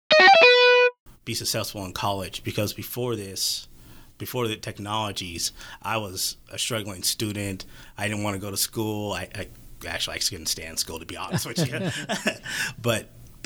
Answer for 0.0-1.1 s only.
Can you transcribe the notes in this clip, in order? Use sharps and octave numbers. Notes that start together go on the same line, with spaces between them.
D#5
F#4
G5
E5
B4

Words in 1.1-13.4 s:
be successful in college. Because before this, before the technologies, I was a struggling student. I didn't want to go to school. I, I actually I couldn't stand school to be honest with you. but